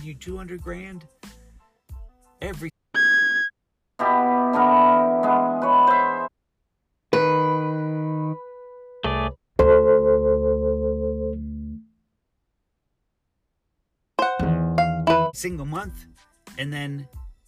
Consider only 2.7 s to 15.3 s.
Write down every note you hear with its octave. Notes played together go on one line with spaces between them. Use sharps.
G#6
B2 E4 G4
D3 E3 B3 A#4
G#3 B3
B4 C#5
C5 E5
D#3 B4
C2 A3 G#4 D5
D2 A4 C5
C5 F#5
E2 D#3
F5
E4 B4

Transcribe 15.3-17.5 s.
single month, and then